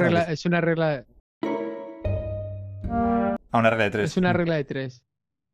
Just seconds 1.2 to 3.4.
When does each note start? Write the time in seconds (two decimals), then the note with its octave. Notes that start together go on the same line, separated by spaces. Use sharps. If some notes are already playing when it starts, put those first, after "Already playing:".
1.43 E4 A#4 C#5
2.05 G2 D#5
2.84 F2 G3 A#3